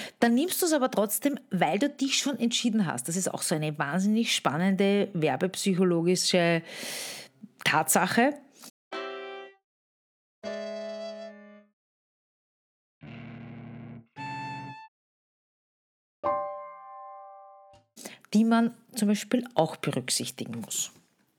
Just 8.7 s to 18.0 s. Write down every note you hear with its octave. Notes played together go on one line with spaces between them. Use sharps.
F#3 C4 E4 G4
G#3 D5 E5
D2 A#2
B1 C#3 A5
D5 G5 C6